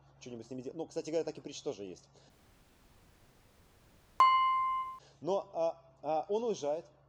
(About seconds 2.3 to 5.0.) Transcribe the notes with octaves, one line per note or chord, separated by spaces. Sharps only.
C6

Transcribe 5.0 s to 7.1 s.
Но а, а, он уезжает